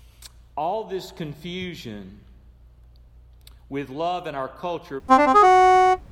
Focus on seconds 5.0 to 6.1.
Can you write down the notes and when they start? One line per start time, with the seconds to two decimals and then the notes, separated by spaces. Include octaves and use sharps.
5.10 C4
5.18 D4
5.26 C4
5.34 G#4
5.42 F#4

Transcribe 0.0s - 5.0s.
all this confusion with love in our culture